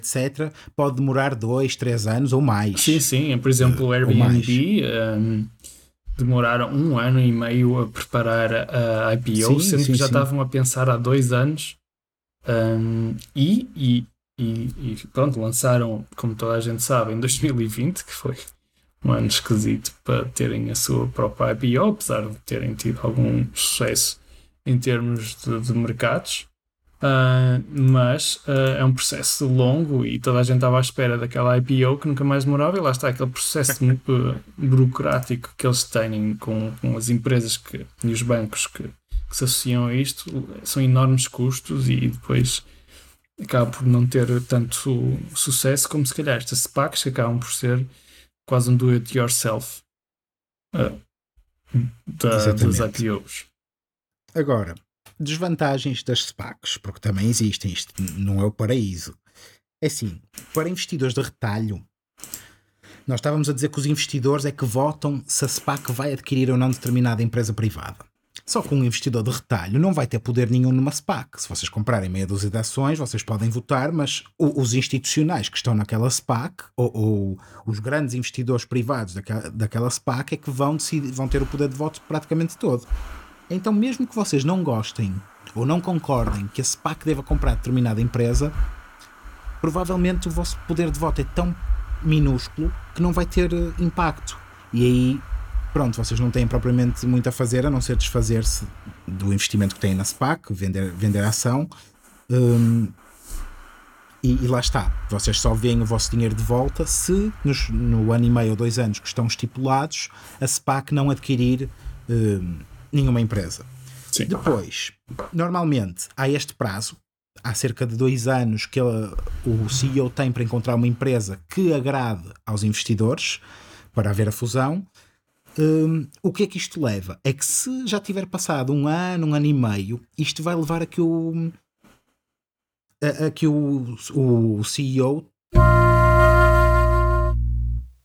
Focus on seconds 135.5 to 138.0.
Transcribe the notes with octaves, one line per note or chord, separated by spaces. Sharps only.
A#1 F4 D#5